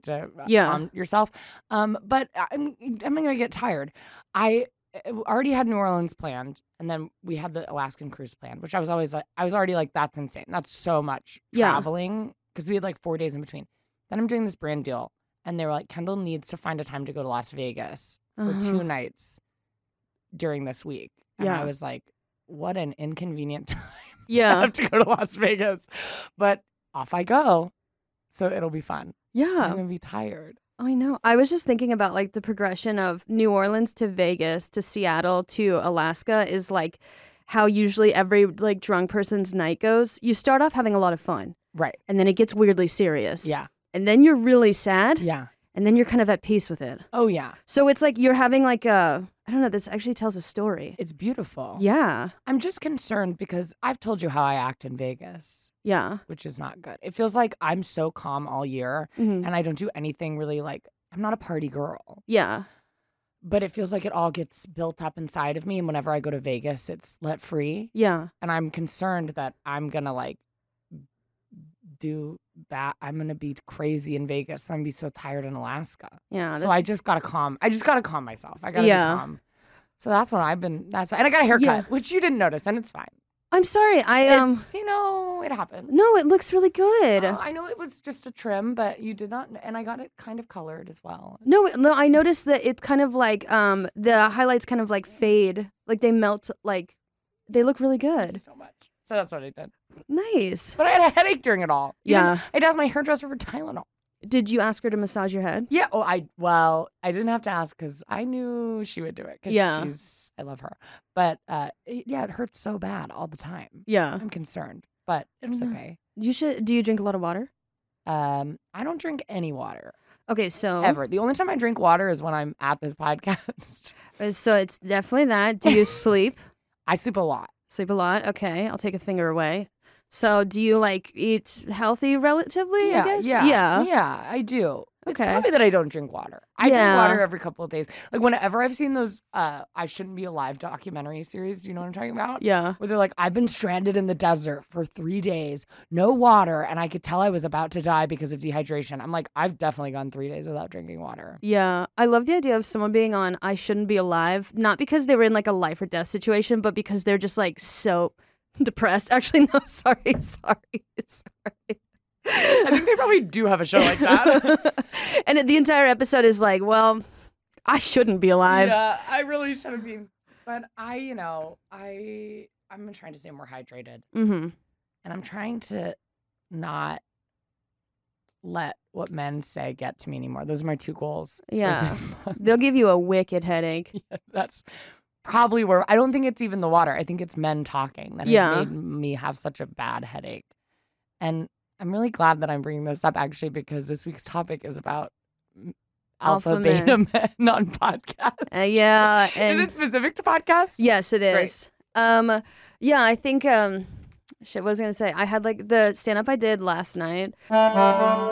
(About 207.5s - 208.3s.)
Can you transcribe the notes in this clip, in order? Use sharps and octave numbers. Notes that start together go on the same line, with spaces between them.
A3
G3
A3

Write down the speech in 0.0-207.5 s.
to uh, Yeah. calm yourself. Um, but I'm I'm gonna get tired. I uh, already had New Orleans planned, and then we had the Alaskan cruise planned, which I was always like, I was already like, that's insane. That's so much Yeah. traveling because we had like four days in between. Then I'm doing this brand deal, and they were like, Kendahl needs to find a time to go to Las Vegas for Uh-huh. two nights during this week. And Yeah. I was like, what an inconvenient time Yeah. have to go to Las Vegas. But off I go. So it'll be fun. Yeah. I'm gonna be tired. I know. I was just thinking about like the progression of New Orleans to Vegas to Seattle to Alaska is like how usually every like drunk person's night goes. You start off having a lot of fun Right. and then it gets weirdly serious. Yeah. And then you're really sad Yeah. And then you're kind of at peace with it. Oh yeah. So it's like you're having like a I don't know, this actually tells a story. It's beautiful. Yeah. I'm just concerned because I've told you how I act in Vegas, Yeah. which is not good. It feels like I'm so calm all year Mhm. and I don't do anything really like I'm not a party girl. Yeah. But it feels like it all gets built up inside of me. And whenever I go to Vegas, it's let free. Yeah. and I'm concerned that I'm gonna like do that. I'm gonna be crazy in Vegas. I'm gonna be so tired in Alaska. Yeah. so I just gotta calm. I just gotta calm myself. I gotta Yeah. be calm. So that's what I've been. That's and I got a haircut, Yeah. which you didn't notice, and it's fine. I'm sorry. I um it's you know it happened. No, it looks really good. Uh, I know it was just a trim, but you did not, and I got it kind of colored as well. No, no, I noticed that it's kind of like um the highlights kind of like fade, like they melt, like they look really good. so much. So that's what I did. Nice. But I had a headache during it all. Even- Yeah. I'd asked my hairdresser for Tylenol. Did you ask her to massage your head? Yeah. Oh, I well, I didn't have to ask because I knew she would do it. Cause Yeah. she's I love her. But uh, it- yeah, it hurts so bad all the time. Yeah. I'm concerned, but it's Yeah. okay. You should. Do you drink a lot of water? Um, I don't drink any water Okay, so ever. The only time I drink water is when I'm at this podcast. uh, so it's definitely that. Do you sleep? I sleep a lot. Sleep a lot. Okay, I'll take a finger away. So do you like eat healthy relatively? I guess? yeah, Yeah. yeah. I do. It's probably that I don't drink water. I Yeah. drink water every couple of days. Like whenever I've seen those uh I shouldn't be alive documentary series, you know what I'm talking about? Yeah. where they're like, I've been stranded in the desert for three days, no water, and I could tell I was about to die because of dehydration. I'm like, I've definitely gone three days without drinking water. Yeah, I love the idea of someone being on I shouldn't be alive, not because they were in like a life or death situation, but because they're just like so depressed. Actually, no, sorry, sorry, sorry. I think they probably do have a show like that. and the entire episode is like, well, I shouldn't be alive. yeah, I really shouldn't be. But I, you know, I I'm trying to stay more hydrated, Mm-hmm. and I'm trying to not let what men say get to me anymore. Those are my two goals. Yeah. They'll give you a wicked headache. That's probably where I don't think it's even the water. I think it's men talking that Yeah. has made me have such a bad headache. And I'm really glad that I'm bringing this up actually because this week's topic is about Alpha, Alpha Beta Men on podcast. Uh, yeah, Is and it specific to podcasts? yes, it is. Great. Um, yeah, I think um, shit. What was I gonna say? I had like the stand up I did last night